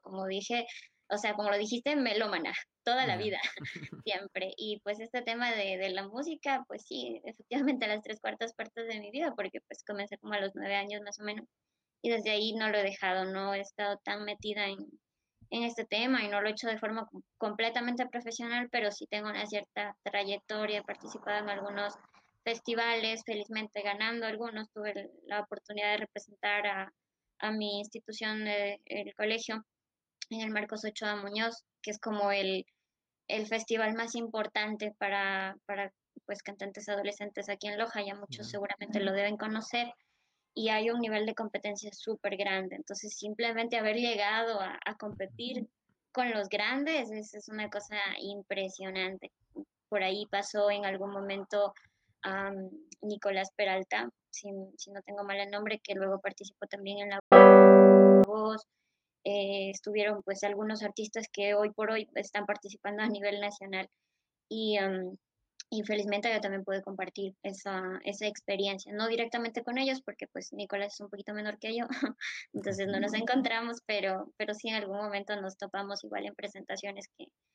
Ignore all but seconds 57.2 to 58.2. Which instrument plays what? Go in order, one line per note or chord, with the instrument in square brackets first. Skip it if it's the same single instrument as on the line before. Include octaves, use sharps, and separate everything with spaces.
[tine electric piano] G3 B3 G4 C#5 E5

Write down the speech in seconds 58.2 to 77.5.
Voz, eh, estuvieron pues algunos artistas que hoy por hoy están participando a nivel nacional. Y infelizmente yo también pude compartir esa, esa experiencia, no directamente con ellos porque pues Nicolás es un poquito menor que yo, entonces no nos encontramos, pero, pero sí en algún momento nos topamos igual en presentaciones que,